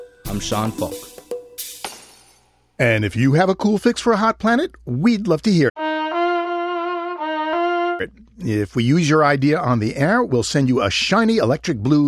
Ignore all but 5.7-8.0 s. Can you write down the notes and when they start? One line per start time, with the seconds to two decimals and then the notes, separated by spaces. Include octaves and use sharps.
5.79 D#4
6.14 F4
6.49 F4
7.19 D#4
7.53 F4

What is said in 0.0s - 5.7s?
I'm Sean Falk. And if you have a cool fix for a hot planet, we'd love to hear